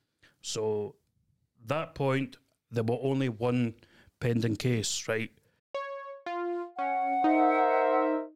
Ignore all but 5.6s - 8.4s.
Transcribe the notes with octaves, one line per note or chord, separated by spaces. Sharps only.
C#5
F4
C#4 F#5
D#4 A#4 C5 E5